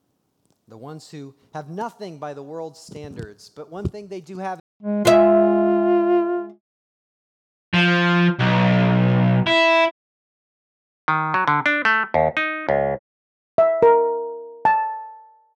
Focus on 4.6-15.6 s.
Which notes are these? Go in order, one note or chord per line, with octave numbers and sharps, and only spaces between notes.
G#3
G#3 F4 E5
F3
B1
E4
D#3
F#3
D3
D4
A3
D#2
D#4
C#2
E5
A#4
A5